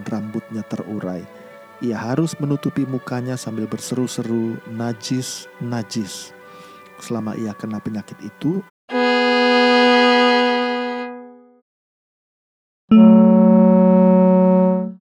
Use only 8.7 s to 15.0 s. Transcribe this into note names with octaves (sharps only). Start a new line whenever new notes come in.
B3 G#4
F#3 A3